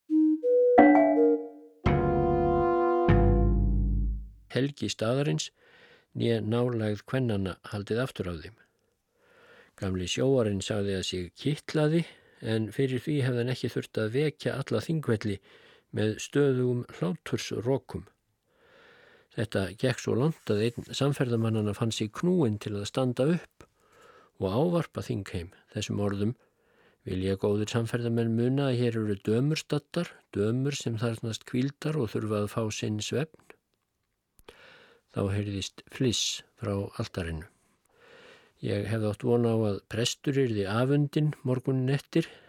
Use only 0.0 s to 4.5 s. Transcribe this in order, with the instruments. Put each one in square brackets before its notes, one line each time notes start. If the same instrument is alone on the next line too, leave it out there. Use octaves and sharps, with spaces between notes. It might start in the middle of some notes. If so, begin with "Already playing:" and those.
[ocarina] D#4
B4
[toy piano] D4 C#5 F5
[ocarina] E5 [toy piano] G#5
[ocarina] A#4
[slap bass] F#1 D2 C#3 [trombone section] B3 F4
[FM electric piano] G#1 [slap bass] G2 C#3 E3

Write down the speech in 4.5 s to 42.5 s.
helgi staðarins nýja nálægð kvennana haldið aftur á þeim. Gamli sjóarinn sagði að sig kittlaði en fyrir því hefðan ekki þurft að vekja alla þingvelli með stöðugum hlátursrókum. Þetta gekk svo langt að einn samferðamannana fann sér knúin til að standa upp og ávarpa þingheim þessum orðum vil ég góðir samferðamenn muna að hér eru dömurstattar, dömur sem þarnast kvíldar og þurfa að fá sinn svefn. Þá heyrðist fliss frá altarinu. Ég hefði átt vona á að prestur yrði afundin morgunin eftir